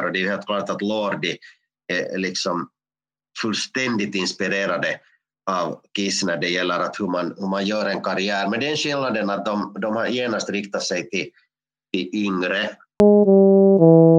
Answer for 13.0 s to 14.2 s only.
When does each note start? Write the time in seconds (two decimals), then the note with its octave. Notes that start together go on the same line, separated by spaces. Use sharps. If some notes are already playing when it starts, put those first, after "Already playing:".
Already playing: G#3
13.26 G3
13.79 E3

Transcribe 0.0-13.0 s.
Och det är ju helt klart att Lordi är liksom fullständigt inspirerade av Kiss när det gäller att hur, man, hur man gör en karriär. Men den skillnaden att de, de har genast riktat sig till, till yngre.